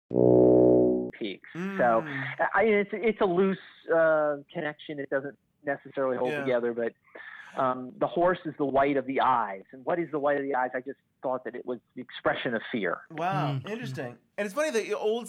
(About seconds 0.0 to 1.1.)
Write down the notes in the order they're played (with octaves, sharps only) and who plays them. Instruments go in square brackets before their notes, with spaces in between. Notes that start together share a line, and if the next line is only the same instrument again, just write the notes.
[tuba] B1